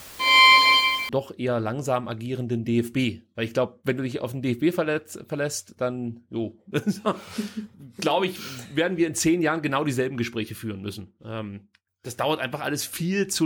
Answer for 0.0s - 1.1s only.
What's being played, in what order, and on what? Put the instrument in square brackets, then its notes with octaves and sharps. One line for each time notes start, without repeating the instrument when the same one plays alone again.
[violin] C6 D7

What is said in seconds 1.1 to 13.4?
doch eher langsam agierenden DFB. Weil ich glaube, wenn du dich auf den DFB verletzt, verlässt, dann jo, glaube ich, werden wir in zehn Jahren genau dieselben Gespräche führen müssen. Ähm, das dauert einfach alles viel zu